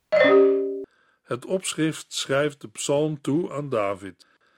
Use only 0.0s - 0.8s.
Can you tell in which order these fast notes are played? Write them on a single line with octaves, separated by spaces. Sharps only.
D#5 D5 C5 C#4 G4